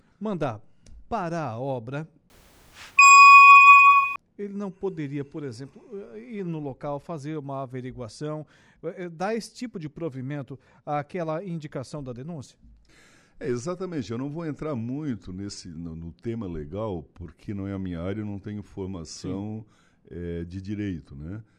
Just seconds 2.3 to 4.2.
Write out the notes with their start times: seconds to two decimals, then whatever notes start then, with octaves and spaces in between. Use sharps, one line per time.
2.99 C#6 D#7